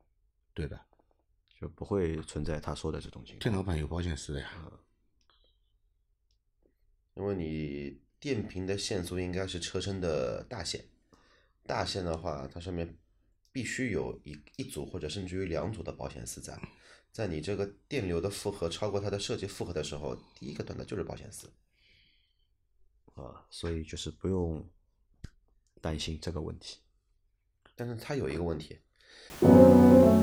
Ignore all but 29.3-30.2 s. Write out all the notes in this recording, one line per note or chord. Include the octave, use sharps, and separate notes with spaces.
F#2 D#3 F#3 B3
C4
B3
B3
C4
A3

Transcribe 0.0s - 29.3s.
对的，就不会存在他说的这种情况。电脑板有保险丝的呀，因为你电瓶的线速应该是车身的大线，大线的话，它上面必须有一一组或者甚至于两组的保险丝在，在你这个电流的负荷超过它的设计负荷的时候，第一个断的就是保险丝。啊，所以就是不用担心这个问题。但是它有一个问题，